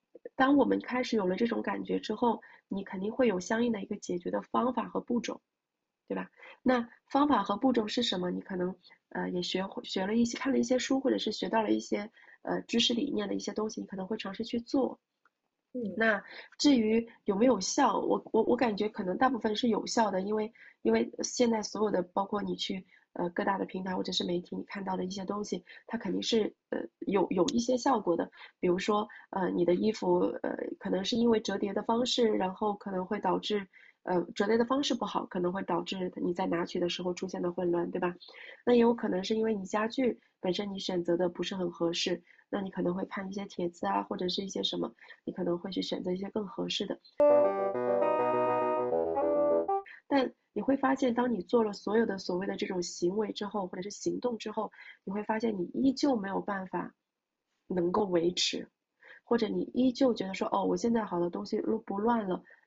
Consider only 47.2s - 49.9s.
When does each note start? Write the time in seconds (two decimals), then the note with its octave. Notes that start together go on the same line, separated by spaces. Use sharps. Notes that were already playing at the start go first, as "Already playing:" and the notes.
Already playing: D4
47.29 B2
47.44 G3
47.58 B2
47.73 B2
47.88 G3
48.02 B2 D#4
48.17 B2
48.32 B2
48.47 B2
48.61 B2
48.76 B2
48.91 E2
49.05 E2
49.15 C#4
49.20 E2 D4
49.35 E2
49.50 E2
49.69 G4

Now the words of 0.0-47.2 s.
当我们开始有了这种感觉之后，你肯定会有相应的一个解决的方法和步骤，对吧？那方法和步骤是什么？你可能呃也学学了一些，看了一些书，或者是学到了一些呃知识理念的一些东西，你可能会尝试去做。嗯，那至于有没有效，我我我感觉可能大部分是有效的，因为因为现在所有的包括你去。呃，各大的平台或者是媒体，你看到的一些东西，它肯定是呃有有一些效果的。比如说，呃，你的衣服呃可能是因为折叠的方式，然后可能会导致。呃，折叠的方式不好，可能会导致你在拿取的时候出现的混乱，对吧？那也有可能是因为你家具本身你选择的不是很合适，那你可能会看一些帖子啊，或者是一些什么，你可能会去选择一些更合适的。